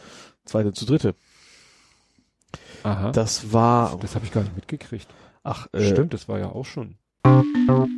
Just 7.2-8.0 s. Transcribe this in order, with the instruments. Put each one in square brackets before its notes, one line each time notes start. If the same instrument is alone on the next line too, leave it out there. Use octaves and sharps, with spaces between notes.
[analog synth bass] C3 [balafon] D4
[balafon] B3
[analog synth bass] C3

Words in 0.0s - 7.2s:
Zweite zu dritte. Aha. Das war, Das habe ich gar nicht mitgekriegt. ach, äh, Stimmt, das war ja auch schon.